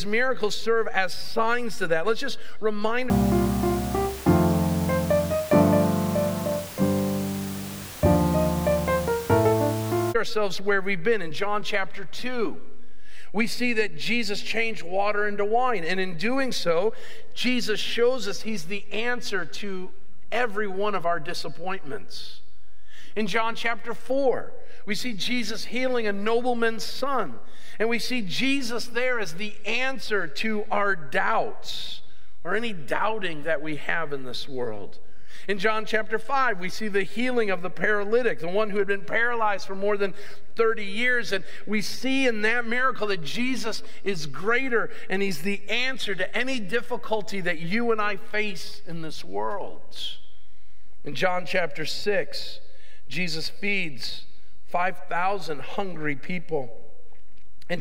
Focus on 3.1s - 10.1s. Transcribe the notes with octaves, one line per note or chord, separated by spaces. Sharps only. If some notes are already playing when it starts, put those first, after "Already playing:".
Already playing: C2 A#2 G3
F4
F4
G4
F2 D#3 A3 F4
C5
D5
D#5
G2 D3 F3 A3 D5
D5
D5
D5
G2 D3 G3 C5
D#2 D3 F3 D5
D#5
D5
C5
A#4
A2 A3 A#4
A4
D4
F4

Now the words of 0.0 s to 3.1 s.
miracles serve as signs to that. Let's just remind